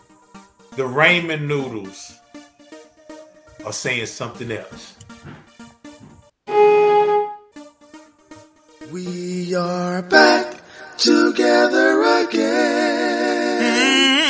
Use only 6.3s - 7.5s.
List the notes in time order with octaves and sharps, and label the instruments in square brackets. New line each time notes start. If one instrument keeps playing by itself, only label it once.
[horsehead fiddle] G#4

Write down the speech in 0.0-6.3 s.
the ramen noodles are saying something else.